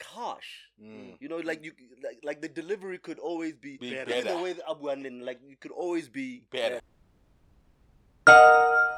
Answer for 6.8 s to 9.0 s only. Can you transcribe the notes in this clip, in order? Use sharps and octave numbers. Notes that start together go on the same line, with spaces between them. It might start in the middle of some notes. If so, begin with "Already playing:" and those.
A#4 D#5 F#5 F6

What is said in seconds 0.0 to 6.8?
harsh. Mm. You know, like you like like the delivery could always be, Be even better. the way the Abu like you could always be Better.